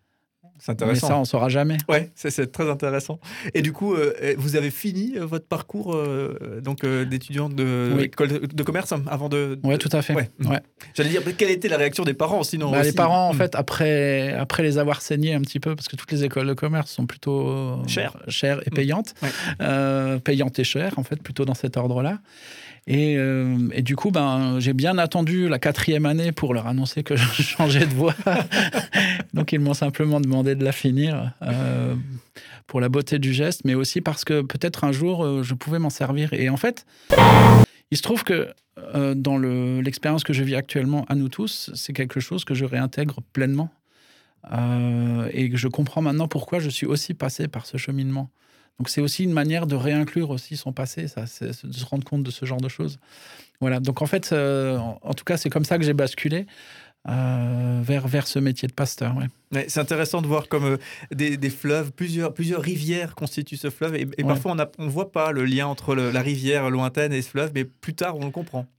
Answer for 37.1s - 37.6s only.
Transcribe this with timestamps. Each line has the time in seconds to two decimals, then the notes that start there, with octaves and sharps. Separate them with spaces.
37.12 C#5
37.18 A#2 F#3 A3 A#4 C5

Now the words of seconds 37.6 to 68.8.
il se trouve que euh, dans l'expérience que je vis actuellement à nous tous, c'est quelque chose que je réintègre pleinement. et que je comprends maintenant pourquoi je suis aussi passé par ce cheminement. Donc c'est aussi une manière de réinclure aussi son passé, de se rendre compte de ce genre de choses. Voilà. Donc en fait, en, tout cas, c'est comme ça que j'ai basculé. Euh, vers, vers ce métier de pasteur. Ouais. c'est intéressant de voir comme euh, des, des, fleuves, plusieurs, plusieurs rivières constituent ce fleuve. Et, parfois, on ne voit pas le lien entre la rivière lointaine et ce fleuve, mais plus tard, on le comprend.